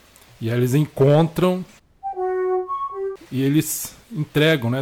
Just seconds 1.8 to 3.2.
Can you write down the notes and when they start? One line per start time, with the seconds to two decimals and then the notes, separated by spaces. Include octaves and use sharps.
2.03 G5
2.15 F#4
2.66 C#6
2.92 G4